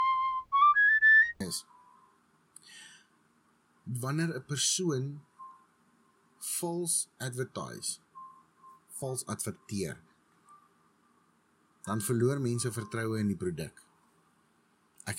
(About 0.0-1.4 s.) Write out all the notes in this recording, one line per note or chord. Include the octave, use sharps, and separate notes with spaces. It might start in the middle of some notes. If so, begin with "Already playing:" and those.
Already playing: C6
C#6
D6
G#6
A6
A6
A#6